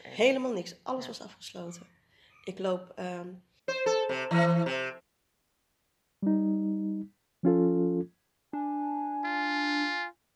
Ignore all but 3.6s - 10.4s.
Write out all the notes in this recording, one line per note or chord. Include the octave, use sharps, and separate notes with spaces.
C5
A4
C3
E3
C3
G3 D#4
F3 C#4 F4 A4
D4 G#5
F4